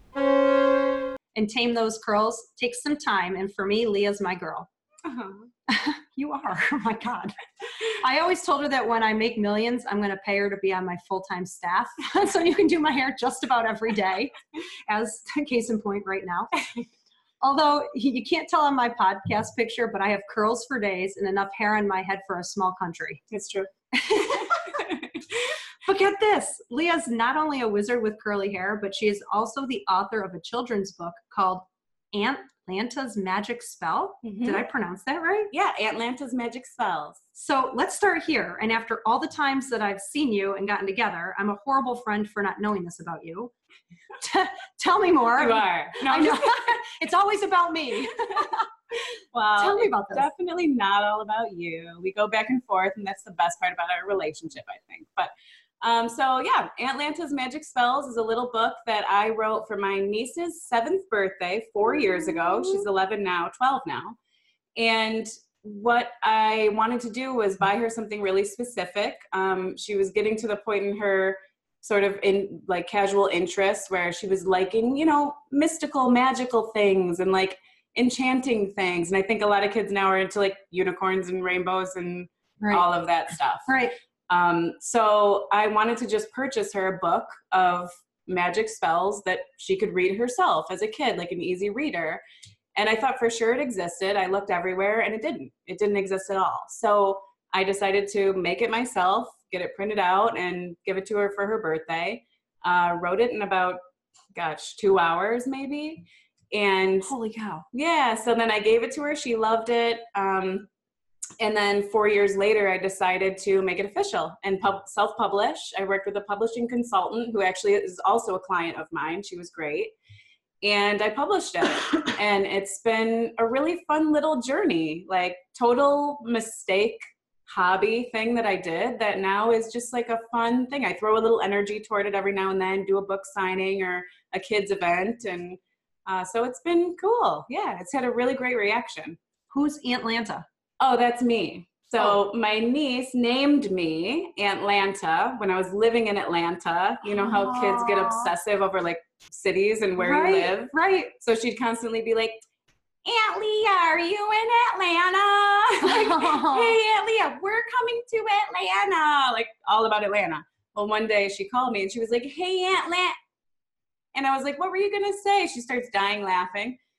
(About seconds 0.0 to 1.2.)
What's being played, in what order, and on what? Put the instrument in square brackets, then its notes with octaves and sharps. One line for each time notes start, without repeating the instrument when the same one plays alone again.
[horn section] C#4 [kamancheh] C5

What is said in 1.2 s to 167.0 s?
and tame those curls takes some time. And for me, Leah's my girl. Uh-huh. you are. Oh my God. I always told her that when I make millions, I'm going to pay her to be on my full time staff. so you can do my hair just about every day, as case in point right now. Although you can't tell on my podcast picture, but I have curls for days and enough hair on my head for a small country. It's true. but get this Leah's not only a wizard with curly hair, but she is also the author of a children's book called Aunt Lanta's Magic Spell. Mm-hmm. Did I pronounce that right? Yeah, Aunt Lanta's Magic Spells. So let's start here. And after all the times that I've seen you and gotten together, I'm a horrible friend for not knowing this about you. Tell me more. You are. No, it's always about me. well, tell me about this. Definitely not all about you. We go back and forth, and that's the best part about our relationship, I think. But um, so yeah, Aunt Lanta's Magic Spells is a little book that I wrote for my niece's seventh birthday four years ago. She's 11 now, 12 now. And what I wanted to do was buy her something really specific. Um, she was getting to the point in her sort of in like casual interest where she was liking, you know, mystical, magical things and like enchanting things. And I think a lot of kids now are into like unicorns and rainbows and right. all of that stuff. Right. Um, so I wanted to just purchase her a book of magic spells that she could read herself as a kid, like an easy reader. And I thought for sure it existed. I looked everywhere and it didn't. It didn't exist at all. So I decided to make it myself, get it printed out, and give it to her for her birthday. Uh, wrote it in about, gosh, two hours maybe. And holy cow. Yeah. So then I gave it to her. She loved it. Um, and then four years later, I decided to make it official and pub- self publish. I worked with a publishing consultant who actually is also a client of mine. She was great. And I published it. and it's been a really fun little journey, like total mistake hobby thing that I did that now is just like a fun thing. I throw a little energy toward it every now and then, do a book signing or a kids event. And uh, so it's been cool. Yeah, it's had a really great reaction. Who's Aunt Lanta? Oh, that's me. So oh. my niece named me Aunt Lanta when I was living in Atlanta. You know how Aww. kids get obsessive over like cities and where right, you live. Right. So she'd constantly be like, Aunt Leah, are you in Atlanta? like, hey, Aunt Leah, we're coming to Atlanta. Like all about Atlanta. Well, one day she called me and she was like, Hey, Aunt Lant. And I was like, What were you gonna say? She starts dying laughing.